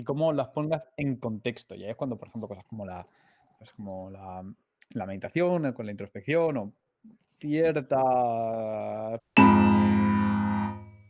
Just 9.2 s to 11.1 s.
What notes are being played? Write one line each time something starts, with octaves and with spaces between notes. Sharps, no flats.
F2 G#2 B5 E7